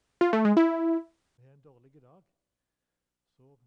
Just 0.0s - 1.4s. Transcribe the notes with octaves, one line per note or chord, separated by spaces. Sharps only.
F4
A3
G#3
E4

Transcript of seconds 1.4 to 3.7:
har en dårlig dag, så